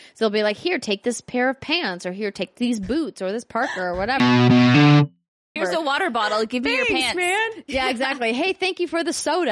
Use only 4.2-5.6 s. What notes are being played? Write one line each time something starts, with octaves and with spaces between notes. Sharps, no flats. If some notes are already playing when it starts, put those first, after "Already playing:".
Already playing: B2
B2
D3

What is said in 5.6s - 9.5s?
Here's a water bottle. Give me your pants. man. yeah, exactly. Hey, thank you for the soda.